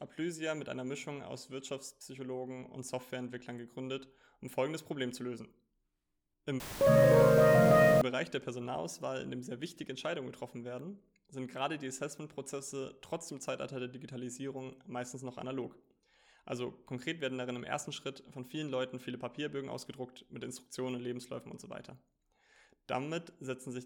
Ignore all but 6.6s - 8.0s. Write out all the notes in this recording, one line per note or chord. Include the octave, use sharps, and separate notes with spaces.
C#5
C3 D#3 A3 D#5
C#5
C5
A#4
C5
D#5
C#3 F3 A3 F5
D#5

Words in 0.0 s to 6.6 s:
Aplysia mit einer Mischung aus Wirtschaftspsychologen und Softwareentwicklern gegründet, um folgendes Problem zu lösen. Im